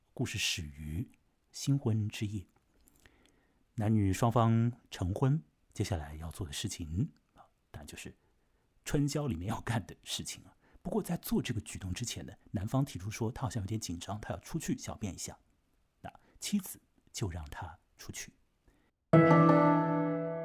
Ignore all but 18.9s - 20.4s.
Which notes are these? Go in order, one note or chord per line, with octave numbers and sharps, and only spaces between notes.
E3 E5
D4
D4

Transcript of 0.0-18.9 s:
故事始于新婚之夜，男女双方成婚，接下来要做的事情啊，当然就是春宵里面要干的事情啊。不过，在做这个举动之前呢，男方提出说他好像有点紧张，他要出去小便一下。那妻子就让他出去。